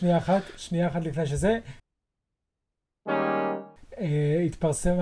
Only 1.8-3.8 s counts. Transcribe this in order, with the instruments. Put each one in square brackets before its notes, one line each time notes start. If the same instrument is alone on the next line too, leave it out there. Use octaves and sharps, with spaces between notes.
[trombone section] D#3 G3 G#3 A#3 C#4